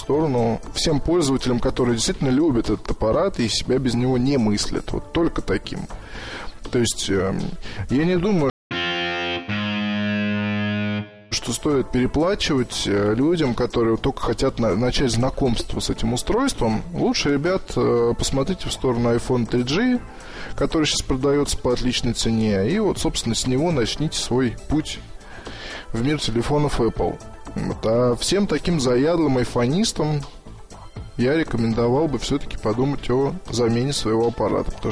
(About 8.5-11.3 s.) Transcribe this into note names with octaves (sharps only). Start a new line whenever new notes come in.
C4 F4
G#2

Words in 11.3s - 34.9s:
что стоит переплачивать э, людям, которые только хотят начать знакомство с этим устройством. Лучше, ребят, э, посмотрите в сторону iPhone 3G, который сейчас продается по отличной цене, и вот, собственно, с него начните свой путь в мир телефонов Apple. Вот. А всем таким заядлым айфонистам я рекомендовал бы все-таки подумать о замене своего аппарата, потому